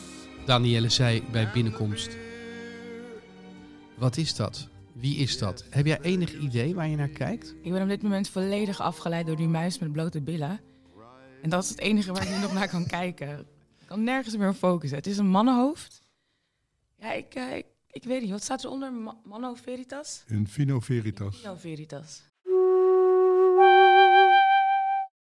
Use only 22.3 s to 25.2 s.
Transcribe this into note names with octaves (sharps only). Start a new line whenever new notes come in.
F#4
G5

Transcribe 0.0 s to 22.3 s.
Danielle zei bij binnenkomst. Wat is dat? Wie is dat? Heb jij enig idee waar je naar kijkt? Ik ben op dit moment volledig afgeleid door die muis met blote billen. En dat is het enige waar ik nu nog naar kan kijken. Ik kan nergens meer op focussen. Het is een mannenhoofd. Ja, ik, uh, ik, ik, weet niet. Wat staat er onder? Ma Manno Veritas? Infino Veritas. Infino Veritas.